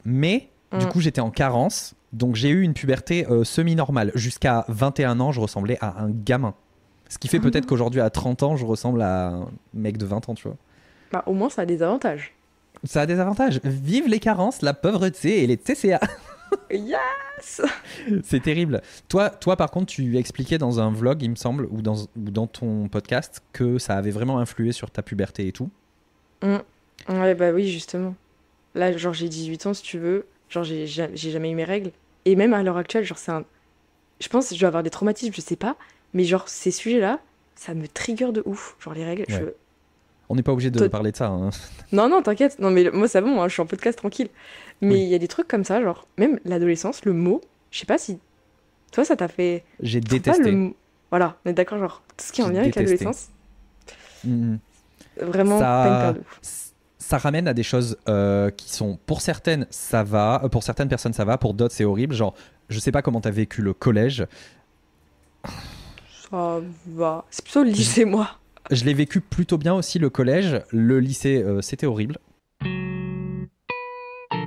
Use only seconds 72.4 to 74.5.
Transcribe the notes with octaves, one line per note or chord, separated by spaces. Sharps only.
C#2 F#3
B4
B1 D3 F3 A4 A#4 A#5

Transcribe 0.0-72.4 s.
Mais du Mm. coup, j'étais en carence. Donc j'ai eu une puberté euh, semi-normale. Jusqu'à 21 ans, je ressemblais à un gamin. Ce qui fait Ah. peut-être qu'aujourd'hui, à 30 ans, je ressemble à un mec de 20 ans, tu vois. Bah, au moins, ça a des avantages. Ça a des avantages. Vive les carences, la pauvreté et les TCA. Yes C'est terrible. Toi, toi, par contre, tu expliquais dans un vlog, il me semble, ou dans, ou dans ton podcast, que ça avait vraiment influé sur ta puberté et tout. Ouais, bah oui, justement. Là, genre, j'ai 18 ans, si tu veux. Genre, j'ai ja- j'ai jamais eu mes règles. Et même à l'heure actuelle, genre, c'est un. Je pense que je vais avoir des traumatismes, je sais pas. Mais genre, ces sujets-là, ça me trigger de ouf. Genre, les règles. je-. On n'est pas obligé de parler de ça. hein. Non, non, t'inquiète. Non, mais moi, c'est bon, hein, je suis en podcast tranquille. Mais il Oui. y a des trucs comme ça, genre, même l'adolescence, le mot, je sais pas si. Toi, ça t'a fait. J'ai détesté. le Voilà, on est d'accord, genre, tout ce qui en lien avec l'adolescence, Mhm. vraiment Ça- ça ramène à des choses euh, qui sont pour certaines ça va euh, pour certaines personnes ça va pour d'autres c'est horrible genre je sais pas comment t'as vécu le collège Ça va. C'est plutôt le lycée, moi. je l'ai vécu plutôt bien aussi le collège le lycée euh, c'était horrible